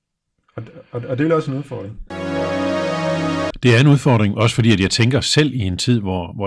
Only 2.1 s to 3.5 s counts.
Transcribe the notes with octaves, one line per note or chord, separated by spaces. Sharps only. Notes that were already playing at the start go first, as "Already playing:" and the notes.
Already playing: F#2 E3 C#4 C#5
D#4 D#5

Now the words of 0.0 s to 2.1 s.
Og, og, og det er også en udfordring.